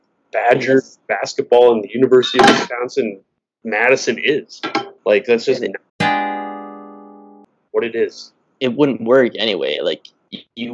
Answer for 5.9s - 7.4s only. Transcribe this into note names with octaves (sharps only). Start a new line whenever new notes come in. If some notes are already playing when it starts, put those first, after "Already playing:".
G#3 B3 D4 F4 G4 G#4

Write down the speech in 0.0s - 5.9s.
badger basketball and the university of wisconsin madison is like that's just